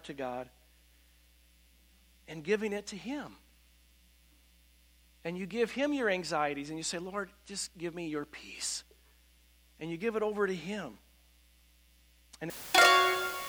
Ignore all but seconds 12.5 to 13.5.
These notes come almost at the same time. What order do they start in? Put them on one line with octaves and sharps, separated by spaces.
F#4 F5 D5 C#5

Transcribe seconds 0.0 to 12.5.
to God, and giving it to Him. And you give Him your anxieties, and you say, Lord, just give me your peace. And you give it over to Him. And